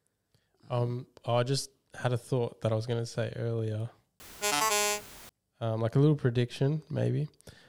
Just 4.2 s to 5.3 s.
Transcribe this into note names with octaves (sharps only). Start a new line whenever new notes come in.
G#3
D3
A3
G#3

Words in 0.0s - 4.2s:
Um, I just had a thought that I was going to say earlier,